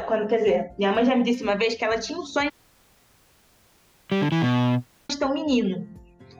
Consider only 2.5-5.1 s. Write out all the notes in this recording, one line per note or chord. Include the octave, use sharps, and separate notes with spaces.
G3
D3
E3
B2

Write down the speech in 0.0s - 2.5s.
Quando, quer dizer, minha mãe já me disse uma vez que ela tinha um sonho